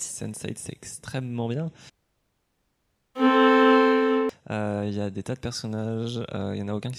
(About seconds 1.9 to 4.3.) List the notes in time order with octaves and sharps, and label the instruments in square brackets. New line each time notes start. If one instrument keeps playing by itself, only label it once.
[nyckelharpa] C4 A4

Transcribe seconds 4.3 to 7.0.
Euh, Il y a des tas de personnages, euh, il y en a aucun qui